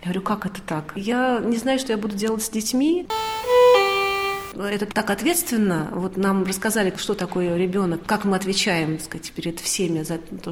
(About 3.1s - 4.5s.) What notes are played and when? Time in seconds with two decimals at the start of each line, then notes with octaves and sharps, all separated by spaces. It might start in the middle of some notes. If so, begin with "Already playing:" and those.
Already playing: A4
3.46 B4
3.74 G4